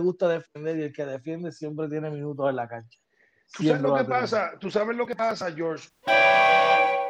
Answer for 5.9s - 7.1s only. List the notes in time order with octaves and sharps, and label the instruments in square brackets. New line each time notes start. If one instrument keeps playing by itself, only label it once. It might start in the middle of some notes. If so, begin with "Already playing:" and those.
[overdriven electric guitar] E4 D5 [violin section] B4 C#5 [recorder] G5